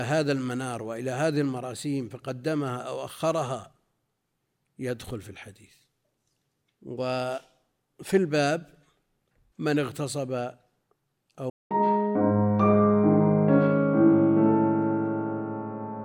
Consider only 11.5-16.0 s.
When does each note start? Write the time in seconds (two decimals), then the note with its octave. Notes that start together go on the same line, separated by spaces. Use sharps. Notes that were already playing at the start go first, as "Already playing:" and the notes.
11.71 G#3 A#5
12.15 G#2
12.59 G#3 D6
13.03 D#3
13.48 C#4
13.93 A2
14.36 A3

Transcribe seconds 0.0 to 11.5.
هذا المنار وإلى هذه المراسيم فقدمها أو أخرها يدخل في الحديث. وفي الباب من اغتصب أو